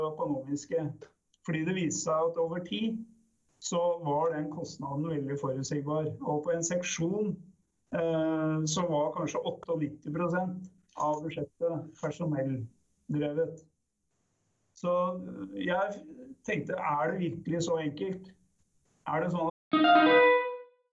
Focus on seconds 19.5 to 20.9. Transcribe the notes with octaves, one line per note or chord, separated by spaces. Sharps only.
D#4
F5
D#4
B4